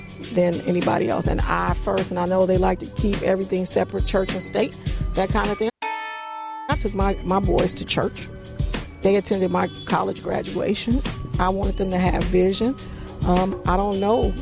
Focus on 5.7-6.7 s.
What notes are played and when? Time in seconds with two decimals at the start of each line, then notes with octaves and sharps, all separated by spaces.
5.82 D#4 A4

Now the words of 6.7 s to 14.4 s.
I took my, my boys to church. They attended my college graduation. I wanted them to have vision. Um, I don't know.